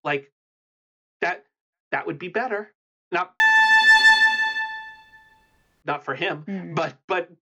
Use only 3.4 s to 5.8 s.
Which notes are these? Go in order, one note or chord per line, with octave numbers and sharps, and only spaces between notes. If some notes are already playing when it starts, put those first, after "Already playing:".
Already playing: A5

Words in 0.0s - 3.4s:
like that that would be better. Not